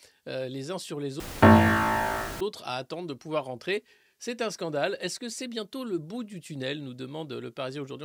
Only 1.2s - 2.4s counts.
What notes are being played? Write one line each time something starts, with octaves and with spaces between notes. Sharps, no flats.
A1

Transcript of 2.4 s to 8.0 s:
autres à attendre de pouvoir rentrer. C'est un scandale. Est-ce que c'est bientôt le bout du tunnel nous demande le Parisien aujourd'hui